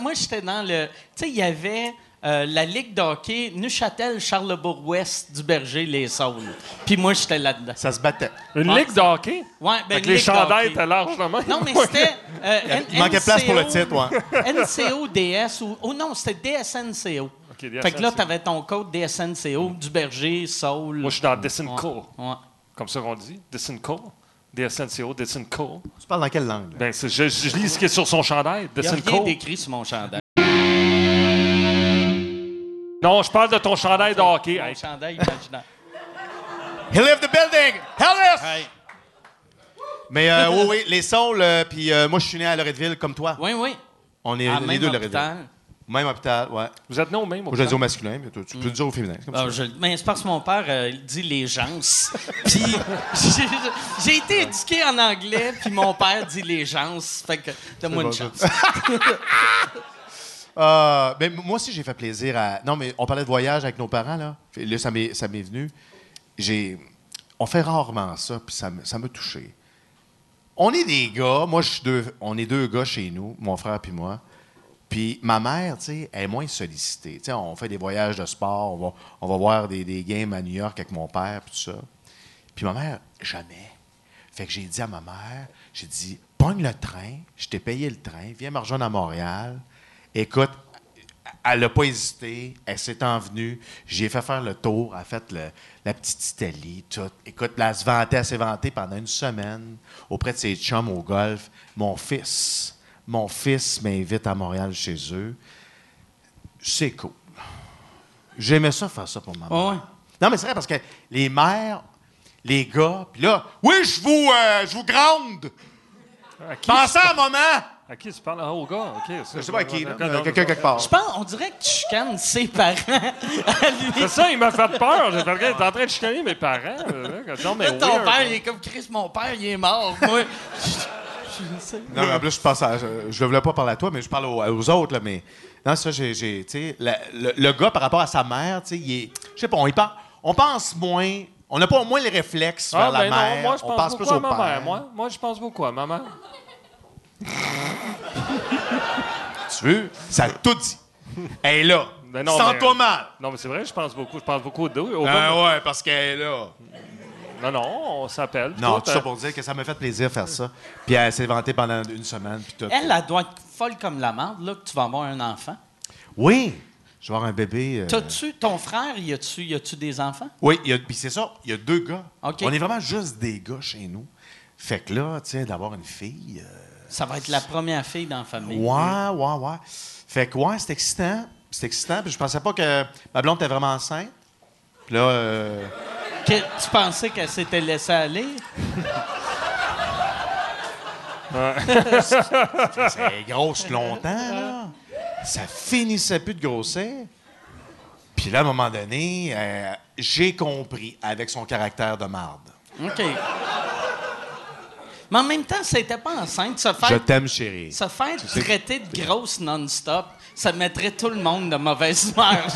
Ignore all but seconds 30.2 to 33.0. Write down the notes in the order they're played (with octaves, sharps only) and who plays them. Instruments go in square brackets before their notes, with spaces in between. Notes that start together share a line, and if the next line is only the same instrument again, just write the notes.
[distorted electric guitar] F#2 [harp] F4